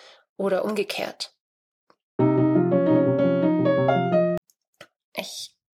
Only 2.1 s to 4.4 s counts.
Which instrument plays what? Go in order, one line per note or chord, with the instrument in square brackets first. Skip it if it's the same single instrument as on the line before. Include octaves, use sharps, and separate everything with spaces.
[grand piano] C3 D#4
C3 D#4
F3 F4
F3 C#4
C3 D#4
C#4
C3
C#4
F3
F3 D#4
C3
C#5
C3
F5
F3
F3 D#5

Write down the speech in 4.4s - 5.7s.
Ich,